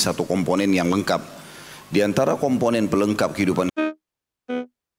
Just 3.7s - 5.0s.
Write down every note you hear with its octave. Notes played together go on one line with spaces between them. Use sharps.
D#4
B3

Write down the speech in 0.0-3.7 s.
satu komponen yang lengkap. Di antara komponen pelengkap kehidupan